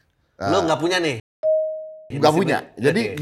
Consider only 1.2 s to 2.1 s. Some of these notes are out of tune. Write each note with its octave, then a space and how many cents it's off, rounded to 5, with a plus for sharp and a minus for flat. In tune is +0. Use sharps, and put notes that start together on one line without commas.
D#5 +15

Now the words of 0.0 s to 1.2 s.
Ah. Lo nggak punya nih?